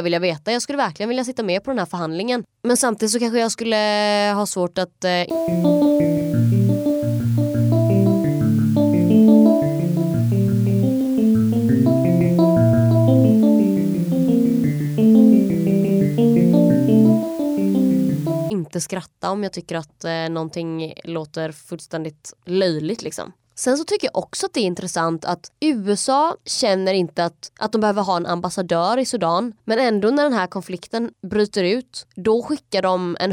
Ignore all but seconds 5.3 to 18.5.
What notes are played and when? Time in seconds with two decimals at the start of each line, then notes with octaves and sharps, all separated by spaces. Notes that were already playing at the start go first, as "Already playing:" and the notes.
5.31 E4
5.48 F3
5.64 D4
5.82 D4
6.00 E3
6.17 E3
6.34 A#2
6.52 G3
6.69 D4
6.86 D4
7.03 A#2
7.20 A#2
7.38 D4
7.54 A#2
7.72 E4
7.90 G3
8.06 E4
8.24 D3
8.41 A2
8.59 A2
8.77 D4
8.93 F3
9.10 A3
9.28 D4
9.46 E4
9.62 D3
9.79 F3
9.97 E4
10.14 A#2
10.32 G3
10.48 A#2
10.67 G3
10.83 C4
11.01 C4
11.18 A3
11.35 A2
11.52 A#3
11.69 C3
11.86 E4
12.05 F3
12.21 F3
12.39 E4
12.56 A#2
12.73 A#2
12.91 E4
13.08 C4
13.24 A3
13.43 D4
13.60 G3
13.77 E3
13.94 F3
14.12 C4
14.28 A#3
14.45 E3
14.64 D3
14.80 D3
14.98 A3
15.15 C4
15.32 G3
15.50 E3
15.67 G3
15.84 G3
16.01 D3
16.18 A#3
16.36 F3
16.53 D4
16.70 C3
16.88 A3
17.05 E4
17.23 E4
17.39 D4
17.57 G3
17.75 C4
17.91 E3
18.09 D3
18.27 E4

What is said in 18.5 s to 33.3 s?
inte skratta om jag tycker att eh, någonting låter fullständigt löjligt liksom. Sen så tycker jag också att det är intressant att USA känner inte att, att de behöver ha en ambassadör i Sudan. Men ändå när den här konflikten bryter ut, då skickar de en